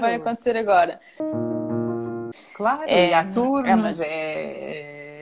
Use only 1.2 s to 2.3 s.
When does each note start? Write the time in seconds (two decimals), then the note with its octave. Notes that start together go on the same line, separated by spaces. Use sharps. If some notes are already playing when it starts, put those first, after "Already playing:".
Already playing: D#4
1.32 A#2
1.50 D#4
1.69 A#2
1.88 F4
2.06 F4